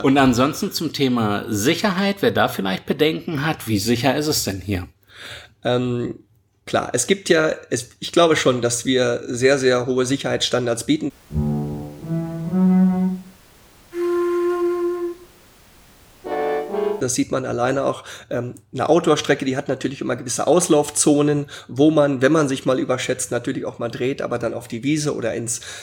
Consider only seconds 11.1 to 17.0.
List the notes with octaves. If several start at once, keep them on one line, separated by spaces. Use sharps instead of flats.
D2
E3
F#3
F4
F2 D#4 F#4 A4 D5
G3 A3 F4 G4 G#4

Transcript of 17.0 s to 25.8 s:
Das sieht man alleine auch. Ähm, eine Outdoor-Strecke, die hat natürlich immer gewisse Auslaufzonen, wo man, wenn man sich mal überschätzt, natürlich auch mal dreht, aber dann auf die Wiese oder ins